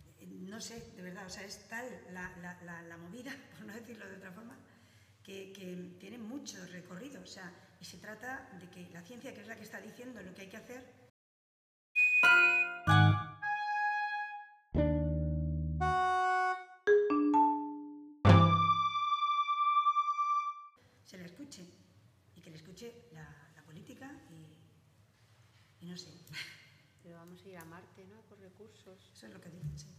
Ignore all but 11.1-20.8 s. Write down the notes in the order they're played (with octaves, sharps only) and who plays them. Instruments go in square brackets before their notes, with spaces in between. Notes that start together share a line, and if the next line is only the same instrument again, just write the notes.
[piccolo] D#7
[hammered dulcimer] F5 [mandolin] B5 F#6
[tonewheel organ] G#2 D#3 [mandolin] F#5 G#5 F#6 [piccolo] D6
[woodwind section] G#5
[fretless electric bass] D#2 G3 D4
[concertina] F#4 F#5
[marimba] G#4
D4
A5
[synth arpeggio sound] G2 C3 E3 [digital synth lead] D6